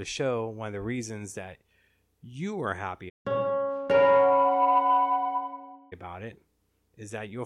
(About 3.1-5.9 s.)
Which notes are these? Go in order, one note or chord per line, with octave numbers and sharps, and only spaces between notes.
C#4
C#4 A#4 F#5 B5